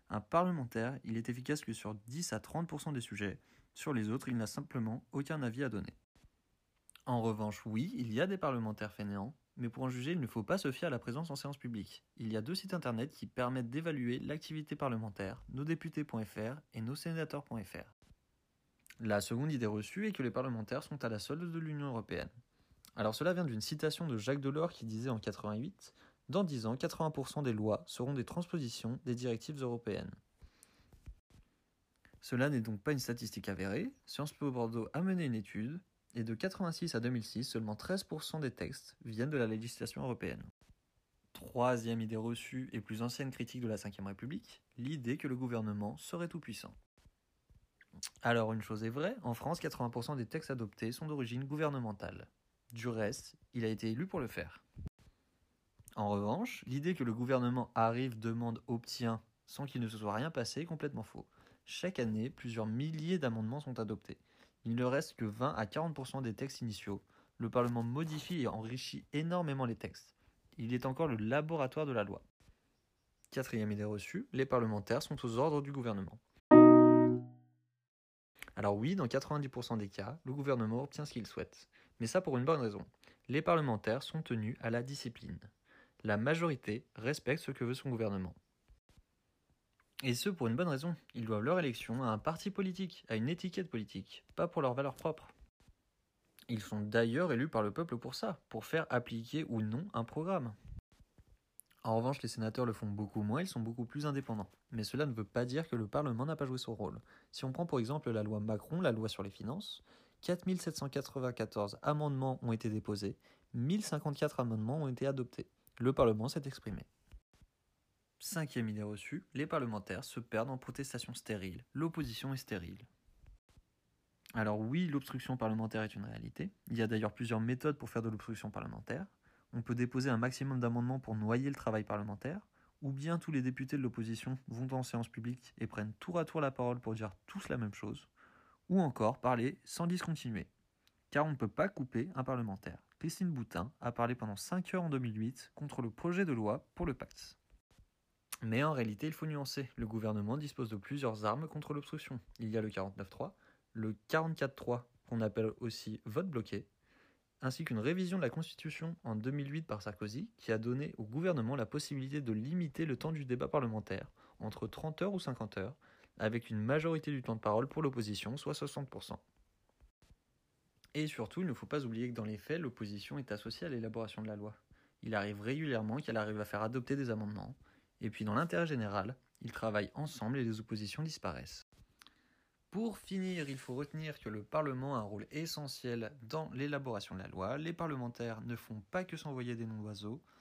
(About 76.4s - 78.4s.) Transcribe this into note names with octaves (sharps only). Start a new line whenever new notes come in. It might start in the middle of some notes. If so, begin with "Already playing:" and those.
B2 D#4